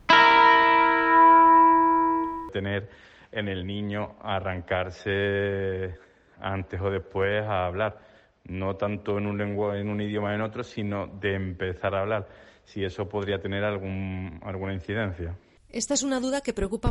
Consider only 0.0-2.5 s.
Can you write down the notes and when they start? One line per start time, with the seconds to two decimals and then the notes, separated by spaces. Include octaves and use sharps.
0.10 E4 A#4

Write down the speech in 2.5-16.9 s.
tener en el niño arrancarse antes o después a hablar, no tanto en un lengua, en un idioma en otro, sino de empezar a hablar, si eso podría tener algún, alguna incidencia. Esta es una duda que preocupa a